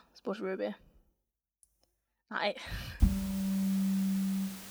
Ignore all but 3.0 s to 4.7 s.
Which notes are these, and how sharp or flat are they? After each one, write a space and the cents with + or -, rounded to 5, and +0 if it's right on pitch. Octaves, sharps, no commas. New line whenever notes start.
G3 -25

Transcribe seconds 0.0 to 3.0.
spurte Ruby. Nei,